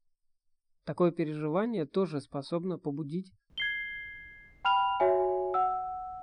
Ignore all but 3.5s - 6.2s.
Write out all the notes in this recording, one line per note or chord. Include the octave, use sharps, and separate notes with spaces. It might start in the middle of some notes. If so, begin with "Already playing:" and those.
G#6 C7 G7
G5 B5 F6 F7
F#4 C#5 E5 G#5
F#5 E6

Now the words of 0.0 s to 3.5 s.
Такое переживание тоже способно побудить